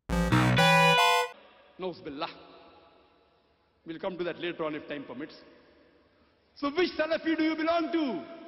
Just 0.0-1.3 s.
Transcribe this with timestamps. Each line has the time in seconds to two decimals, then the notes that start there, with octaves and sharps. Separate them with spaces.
0.09 A1 F3
0.32 B1 D#4
0.58 E3 B4 C#5 G5
0.98 F5 A5 C6